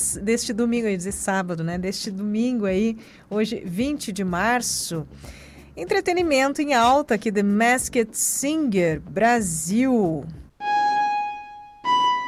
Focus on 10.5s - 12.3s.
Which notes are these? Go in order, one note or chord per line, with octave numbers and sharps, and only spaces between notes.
G#5
B5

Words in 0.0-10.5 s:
deste domingo, eu ia dizer sábado, né? Deste domingo aí, hoje, 20 de março. Entretenimento em alta aqui, The Masked Singer Brasil.